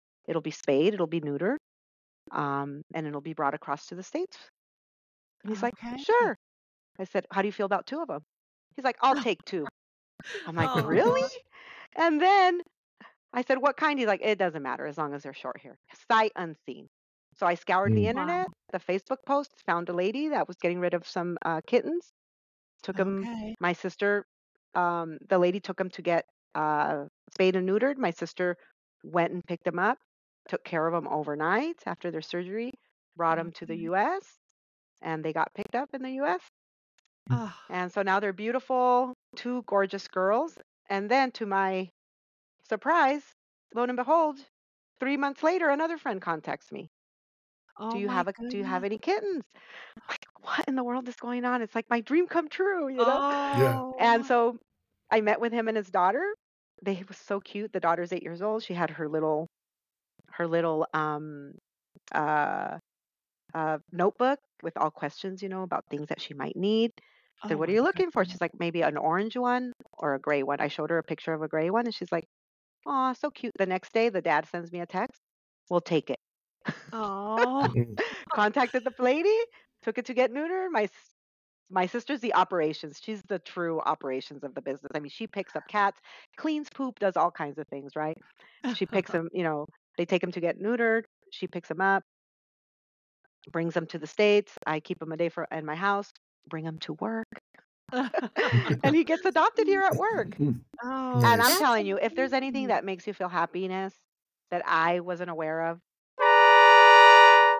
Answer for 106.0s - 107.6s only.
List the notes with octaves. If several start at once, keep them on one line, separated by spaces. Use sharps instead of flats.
G#4 B4 D5 A#5